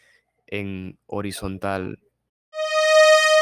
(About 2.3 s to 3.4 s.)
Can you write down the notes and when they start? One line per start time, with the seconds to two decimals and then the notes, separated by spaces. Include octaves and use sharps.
2.52 D#5